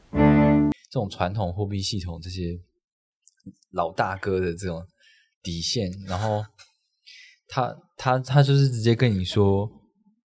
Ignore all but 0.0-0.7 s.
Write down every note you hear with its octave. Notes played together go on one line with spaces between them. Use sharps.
D2 D3 A3 D4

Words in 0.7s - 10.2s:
这种传统货币系统这些老大哥的这种底线，然后他他他就是直接跟你说，